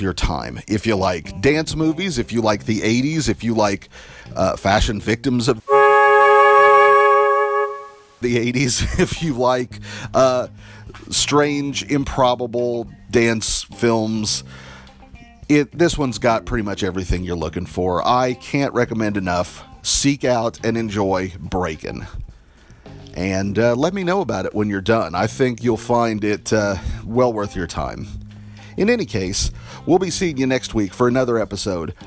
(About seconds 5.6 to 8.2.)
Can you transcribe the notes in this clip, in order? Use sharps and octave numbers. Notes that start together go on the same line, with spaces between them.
G#4 C#5 C#6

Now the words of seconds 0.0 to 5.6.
your time. If you like dance movies, if you like the 80s, if you like uh, fashion victims of